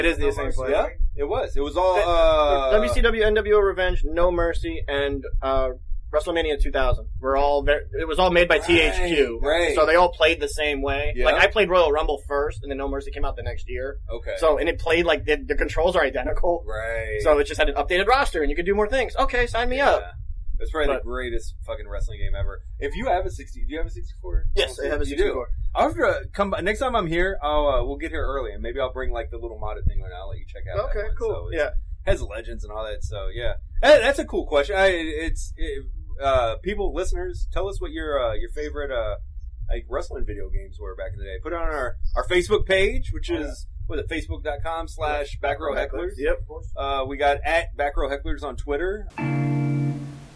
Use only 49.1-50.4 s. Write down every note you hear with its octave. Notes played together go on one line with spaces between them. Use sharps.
C#3 A#3 D4 E4 A5